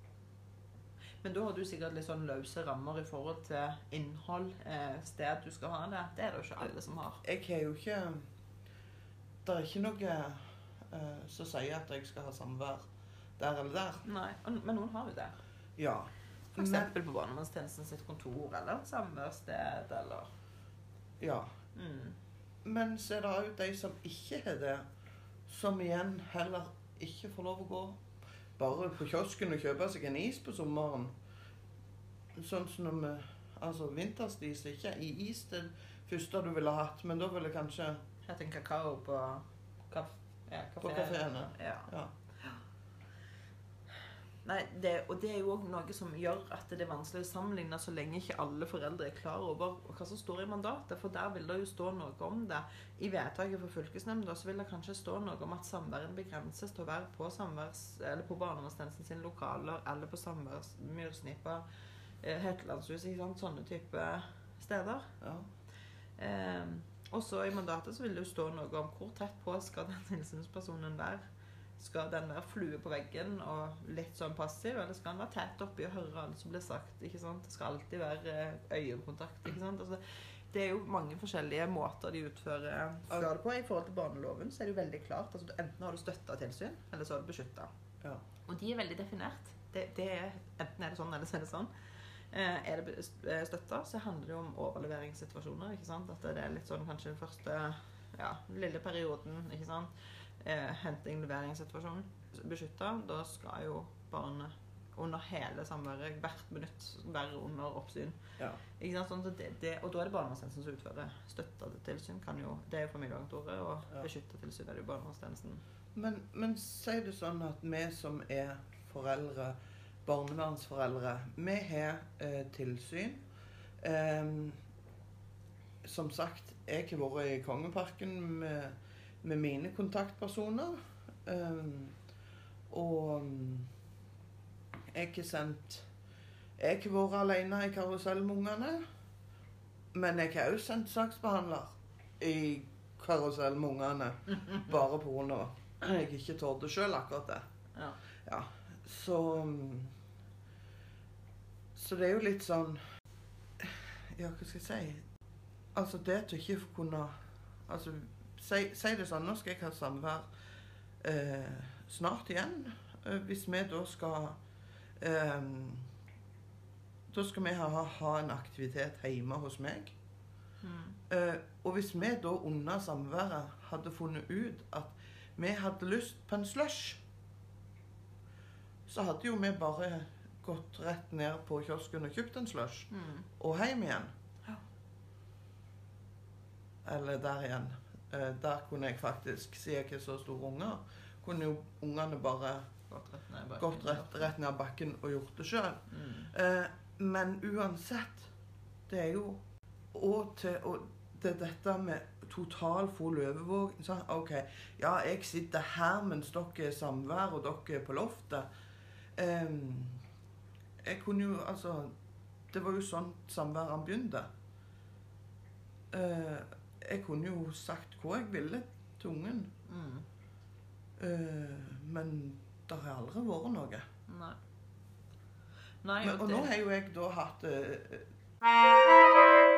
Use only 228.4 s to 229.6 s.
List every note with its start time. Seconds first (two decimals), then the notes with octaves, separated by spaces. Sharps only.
228.44 A#3 A#5
228.63 C5
228.87 E4 B5
229.03 D#5
229.14 E4 C5 D5